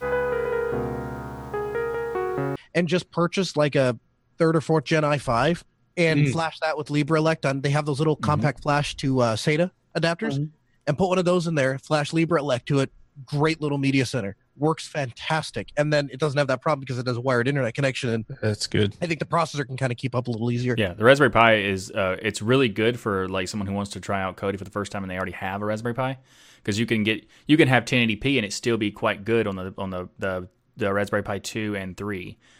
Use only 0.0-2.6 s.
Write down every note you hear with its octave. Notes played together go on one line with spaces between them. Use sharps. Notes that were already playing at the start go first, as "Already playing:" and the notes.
Already playing: C#2 G#4 B4
B4
A#4
B4
A#4
C#2 B2
G#4
A#4
A#4
F#4
C#3